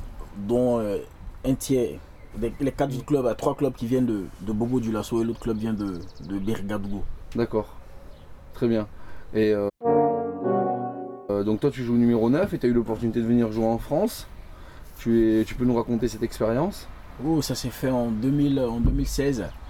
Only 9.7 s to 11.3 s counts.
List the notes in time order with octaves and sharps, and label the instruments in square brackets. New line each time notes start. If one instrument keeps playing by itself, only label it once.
[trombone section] F#2 D3 A#3
B2 G3 C#4 F#4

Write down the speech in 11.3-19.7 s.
donc toi, tu joues numéro 9 et tu as eu l'opportunité de venir jouer en France. Tu, es, tu peux nous raconter cette expérience? Oh, ça s'est fait en, 2000, en 2016